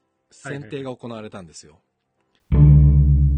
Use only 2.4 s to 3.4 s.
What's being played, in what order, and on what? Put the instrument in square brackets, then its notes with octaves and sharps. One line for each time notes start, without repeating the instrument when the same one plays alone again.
[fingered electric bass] C#2 D3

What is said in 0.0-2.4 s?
選定が行われたんですよ。